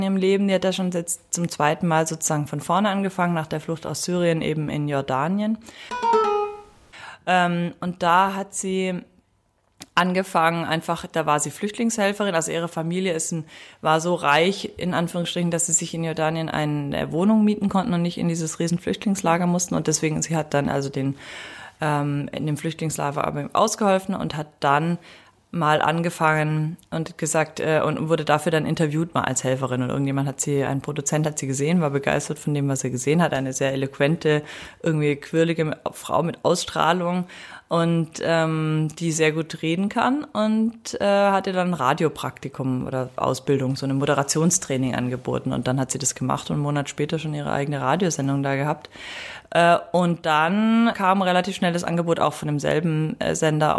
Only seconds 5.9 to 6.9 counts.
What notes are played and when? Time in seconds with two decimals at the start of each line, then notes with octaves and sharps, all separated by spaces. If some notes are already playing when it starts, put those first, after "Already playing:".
5.91 B4
6.02 A#4
6.13 A4
6.24 G#4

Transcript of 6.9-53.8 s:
Ähm, und da hat sie angefangen, einfach, da war sie Flüchtlingshelferin, also ihre Familie ist ein, war so reich, in Anführungsstrichen, dass sie sich in Jordanien eine Wohnung mieten konnten und nicht in dieses riesen Flüchtlingslager mussten und deswegen, sie hat dann also den ähm, in dem Flüchtlingslager aber ausgeholfen und hat dann mal angefangen und gesagt äh, und wurde dafür dann interviewt mal als Helferin. Und irgendjemand hat sie, ein Produzent hat sie gesehen, war begeistert von dem, was er gesehen hat, eine sehr eloquente, irgendwie quirlige Frau mit Ausstrahlung und ähm, die sehr gut reden kann und äh, hat ihr dann ein Radiopraktikum oder Ausbildung, so eine Moderationstraining angeboten und dann hat sie das gemacht und einen Monat später schon ihre eigene Radiosendung da gehabt. Äh, und dann kam relativ schnell das Angebot auch von demselben äh, Sender